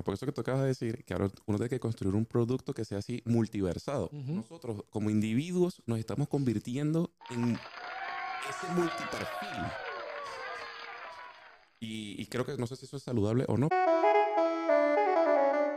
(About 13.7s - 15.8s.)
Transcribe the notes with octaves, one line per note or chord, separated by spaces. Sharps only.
F#4
E4
G#4
G#4
E4
D4
G#4
F#4
E4
D4
C#4
D4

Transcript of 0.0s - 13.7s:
Por eso que tú acabas de decir que ahora uno tiene que construir un producto que sea así multiversado. Nosotros, como individuos, nos estamos convirtiendo en ese multiperfil. Y, y creo que no sé si eso es saludable o no,